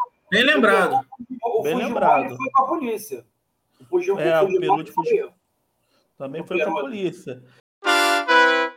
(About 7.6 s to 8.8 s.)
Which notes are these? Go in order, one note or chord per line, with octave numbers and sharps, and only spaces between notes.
D4 F4 G4 B4 F5
C4 E4 B4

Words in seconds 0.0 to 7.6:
Bem lembrado. O, Bem lembrado. foi com a polícia. O, Fujimori, é, o Peru de Fujimori. Também foi com a polícia.